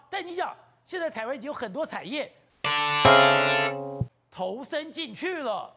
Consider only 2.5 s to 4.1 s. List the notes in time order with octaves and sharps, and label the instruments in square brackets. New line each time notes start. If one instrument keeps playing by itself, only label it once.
[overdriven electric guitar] A4 D5
[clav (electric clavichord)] C#3 C4 [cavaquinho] E5 F5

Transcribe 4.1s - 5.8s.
投身进去了。